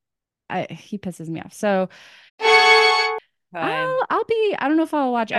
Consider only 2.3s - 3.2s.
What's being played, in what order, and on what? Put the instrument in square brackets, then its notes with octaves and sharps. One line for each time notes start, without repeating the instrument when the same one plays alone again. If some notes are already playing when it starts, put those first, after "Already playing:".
[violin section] G#4 A4 F#5 C#6 G#6 C#7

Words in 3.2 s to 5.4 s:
I'll, I'll be, I don't know if I'll watch Okay.